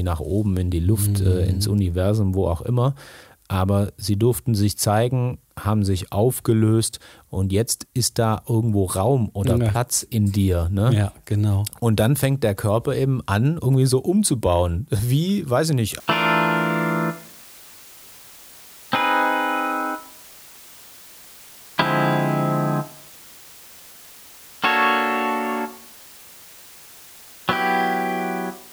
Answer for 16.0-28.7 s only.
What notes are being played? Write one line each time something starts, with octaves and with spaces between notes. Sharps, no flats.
E3 A3 D4 F4 A#4
C4 D#4 G#4 B4
D3 F3 G#3 C4 E4
A#3 D4 F#4 A4 C#5
F#3 B3 E4 G4